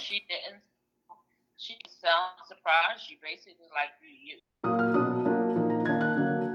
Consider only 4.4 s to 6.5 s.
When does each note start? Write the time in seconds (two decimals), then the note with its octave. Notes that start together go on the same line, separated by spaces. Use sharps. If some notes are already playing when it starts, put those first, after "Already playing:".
4.63 A#2 F#3 A#3 F4 D#6
4.79 F6
4.94 B2 F#3 D4 D#6
5.25 F#3 A#3 D4 F4
5.56 A#2 F3 A#3 D#4
5.70 A#5
5.85 D#3 A#3 D4 G#6
6.01 F#6
6.16 D3 F#3 A#3 D4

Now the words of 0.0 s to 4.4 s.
she didn't. She sound surprised. She basically like you.